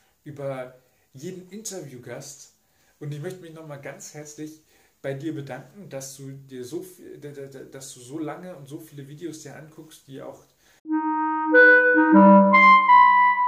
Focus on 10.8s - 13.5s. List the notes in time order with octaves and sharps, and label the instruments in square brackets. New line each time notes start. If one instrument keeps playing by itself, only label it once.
[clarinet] D#4
B4
D#4
G3
C6
B5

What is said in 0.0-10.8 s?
über jeden Interviewgast. Und ich möchte mich nochmal ganz herzlich bei dir bedanken, dass du dir so dass du so lange und so viele Videos dir anguckst, die auch